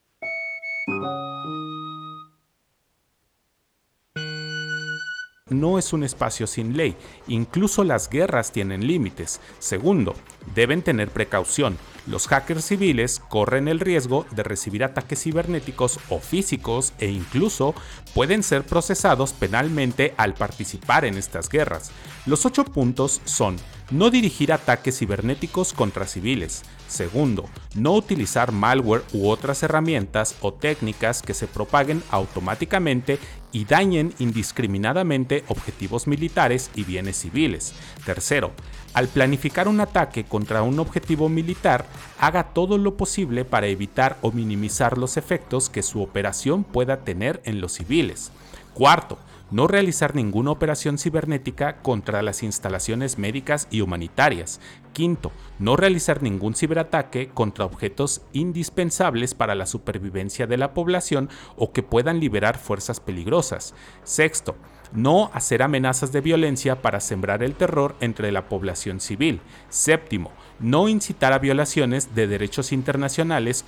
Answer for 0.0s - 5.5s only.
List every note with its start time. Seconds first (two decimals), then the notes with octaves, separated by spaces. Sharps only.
0.22 E5 C#7
0.62 C#7
0.87 G2 G4 D#6 D#7
1.01 C#3 C#5 F#5 D#6
1.44 D#3
4.16 D#3 F#6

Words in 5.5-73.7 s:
no es un espacio sin ley, incluso las guerras tienen límites. Segundo, deben tener precaución. Los hackers civiles corren el riesgo de recibir ataques cibernéticos o físicos e incluso pueden ser procesados penalmente al participar en estas guerras. Los ocho puntos son no dirigir ataques cibernéticos contra civiles. Segundo, no utilizar malware u otras herramientas o técnicas que se propaguen automáticamente y dañen indiscriminadamente objetivos militares y bienes civiles. Tercero, al planificar un ataque contra un objetivo militar, haga todo lo posible para evitar o minimizar los efectos que su operación pueda tener en los civiles. Cuarto, no realizar ninguna operación cibernética contra las instalaciones médicas y humanitarias. Quinto, no realizar ningún ciberataque contra objetos indispensables para la supervivencia de la población o que puedan liberar fuerzas peligrosas. Sexto, no hacer amenazas de violencia para sembrar el terror entre la población civil. Séptimo, no incitar a violaciones de derechos internacionales